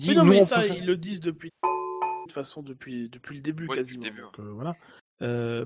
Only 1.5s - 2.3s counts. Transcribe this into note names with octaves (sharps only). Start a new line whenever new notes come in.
F#4 A4 C#5 A5
A5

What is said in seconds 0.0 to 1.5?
dit, Oui, non, nous, mais ça, ils le disent depuis